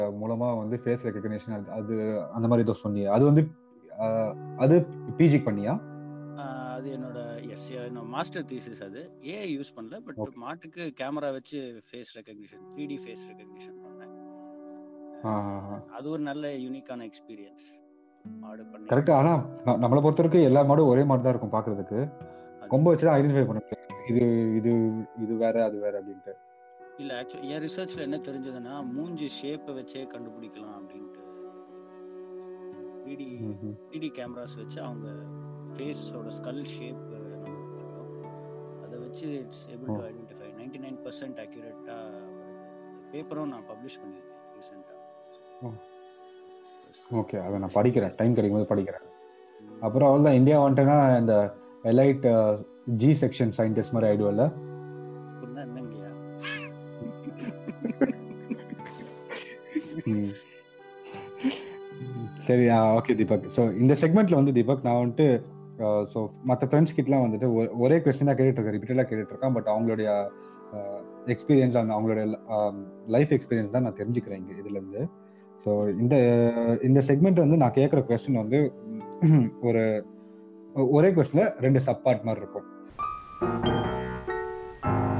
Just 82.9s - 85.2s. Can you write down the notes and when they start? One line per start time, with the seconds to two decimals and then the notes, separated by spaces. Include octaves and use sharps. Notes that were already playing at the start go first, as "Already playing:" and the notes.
82.99 D6 D#6
83.41 A1 F3 F#3 A#3 F#4 D#6
83.63 D1 C#2 B2 D3 D#3 G7
83.84 B1 A4
84.27 F#4 A4 A#6
84.83 G#1 F2 G#2 C3 G#5 E6